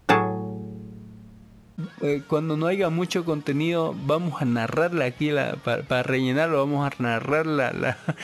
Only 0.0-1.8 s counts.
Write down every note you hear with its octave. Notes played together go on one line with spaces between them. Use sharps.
A2 F#3 G#4 A5